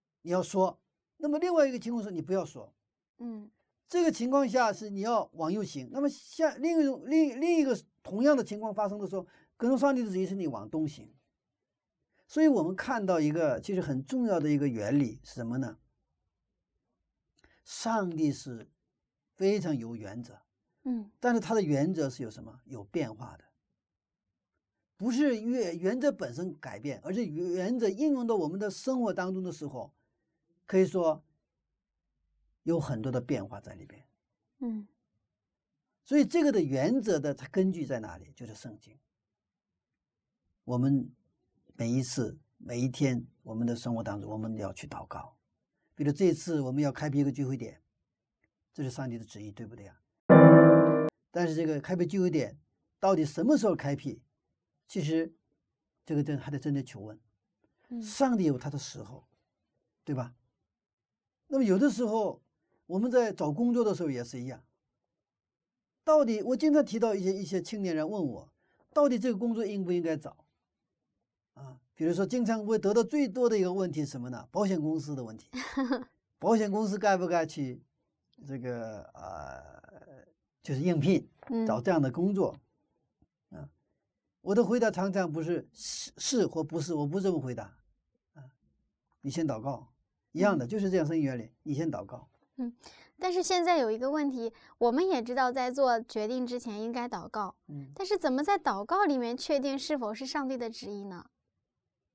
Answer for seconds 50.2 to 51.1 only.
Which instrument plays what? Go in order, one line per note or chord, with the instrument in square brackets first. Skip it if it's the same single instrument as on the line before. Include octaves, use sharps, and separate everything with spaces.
[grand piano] D#3 E3 C4 D5 A6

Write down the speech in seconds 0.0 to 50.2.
你要说，那么另外一个情况是你不要说。嗯，这个情况下是你要往右行。那么下另一种另另一个同样的情况发生的时候，可能上帝的旨意是你往东行。所以我们看到一个其实很重要的一个原理是什么呢？上帝是非常有原则，嗯，但是他的原则是有什么？有变化的。不是原原则本身改变，而是原则应用到我们的生活当中的时候，可以说有很多的变化在里边。嗯，所以这个的原则的它根据在哪里？就是圣经。我们每一次每一天我们的生活当中，我们要去祷告。比如这次我们要开辟一个聚会点，这是上帝的旨意，对不对啊？